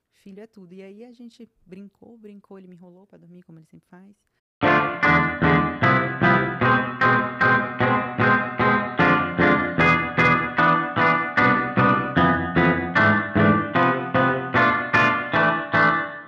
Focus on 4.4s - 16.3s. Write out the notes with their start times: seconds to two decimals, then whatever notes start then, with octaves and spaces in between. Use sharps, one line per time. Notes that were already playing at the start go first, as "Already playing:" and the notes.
4.63 D3 F3 A3 D4 F4
5.03 E2 D3 G#3 D4
5.42 E2 D3 G#3 D4
5.82 C2 C3 F3 B3 E4
6.22 C2 C3 F3 B3 E4
6.61 B2 G#3 C4
7.01 B2 G#3 C4
7.41 B2 G#3 C4
7.81 B2 G#3 C4
8.20 B2 G#3 C4
8.60 B2 G#3 C4
8.99 F2 D3 G#3 D4 F4
9.39 F2 D3 G#3 D4 F4
9.78 E2 B2 B3 D4 G#4
10.18 E2 B2 B3 D4 G#4
10.58 E3 B3 D4
10.98 E3 B3 D4
11.37 C2 B2 B3 D4
11.77 C2 B2 B3 D4
12.17 F2 E3 B3
12.56 F2 E3 B3
12.96 G#2 E3 A3 D4
13.36 G#2 E3 A3 D4
13.75 C3 F3 B3
14.15 C3 F3 B3
14.54 B2 A3 D4 F4
14.94 B2 A3 D4 F4
15.34 E3 A3 D4
15.74 E3 A3 D4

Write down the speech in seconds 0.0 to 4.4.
Filho é tudo. E aí a gente brincou, brincou, ele me enrolou pra dormir, como ele sempre faz.